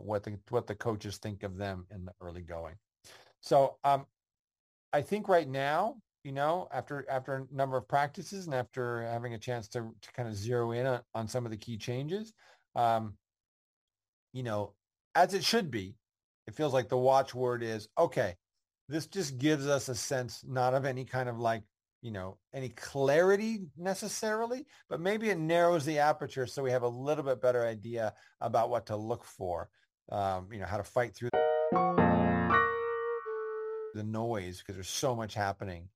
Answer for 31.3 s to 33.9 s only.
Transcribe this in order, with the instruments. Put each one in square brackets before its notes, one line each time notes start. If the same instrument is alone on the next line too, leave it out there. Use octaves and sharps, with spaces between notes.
[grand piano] A#4 [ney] D#5 [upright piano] F#5
[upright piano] F3 C#6 [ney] F#5
[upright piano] F2 [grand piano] A#2 [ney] G#3
[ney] A#4 [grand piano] C#6 D6 [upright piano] E6 F#6 A#6
[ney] A4